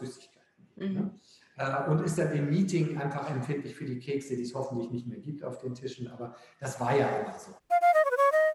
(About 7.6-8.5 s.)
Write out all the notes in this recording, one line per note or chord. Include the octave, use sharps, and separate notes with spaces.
F5
F5
D#5
C#5
B4
C#5
D#5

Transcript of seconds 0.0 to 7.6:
Süßigkeiten gibt. Mhm. Äh, und ist dann im Meeting einfach empfindlich für die Kekse, die es hoffentlich nicht mehr gibt auf den Tischen, aber das war ja immer so.